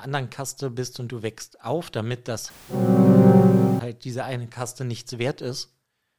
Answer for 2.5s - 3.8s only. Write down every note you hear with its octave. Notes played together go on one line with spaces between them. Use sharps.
A#2 C#3 F#3 G3 C4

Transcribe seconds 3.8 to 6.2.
halt diese eine Kaste nichts wert ist,